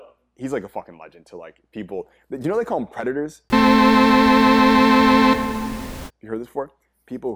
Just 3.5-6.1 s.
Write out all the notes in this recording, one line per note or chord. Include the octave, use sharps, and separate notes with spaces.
A3 C4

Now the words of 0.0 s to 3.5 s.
Him. he's like a fucking legend to like people. Do you know they call them preditors.